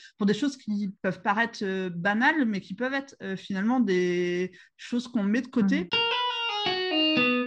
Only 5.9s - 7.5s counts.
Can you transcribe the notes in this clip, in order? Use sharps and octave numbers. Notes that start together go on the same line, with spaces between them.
A#4
B4
A#4
G#4
F#4
D#4
B3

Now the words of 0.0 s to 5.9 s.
pour des choses qui peuvent paraître euh, banales mais qui peuvent être finalement des choses qu'on met de côté mmh.